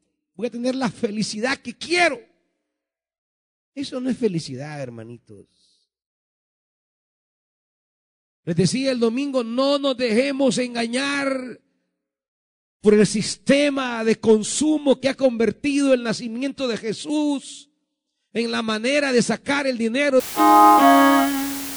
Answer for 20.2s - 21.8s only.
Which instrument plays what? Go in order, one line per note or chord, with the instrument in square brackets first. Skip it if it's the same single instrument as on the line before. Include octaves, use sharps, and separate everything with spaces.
[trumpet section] G#3 F4 G#4 [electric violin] D#4
[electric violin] C#4 [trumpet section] D#4 C#5 F5